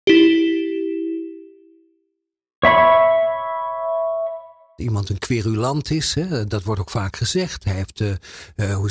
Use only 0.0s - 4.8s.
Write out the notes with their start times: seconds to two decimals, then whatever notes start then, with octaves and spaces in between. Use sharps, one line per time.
0.07 E4 G4
2.63 C#5 E5 B5 C#6